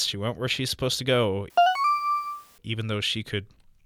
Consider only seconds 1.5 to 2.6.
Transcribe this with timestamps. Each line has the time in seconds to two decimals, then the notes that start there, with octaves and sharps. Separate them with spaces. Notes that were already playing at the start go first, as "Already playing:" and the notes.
1.57 F5
1.66 F#5
1.75 C#6
1.84 D6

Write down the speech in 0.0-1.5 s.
She went where she's supposed to go,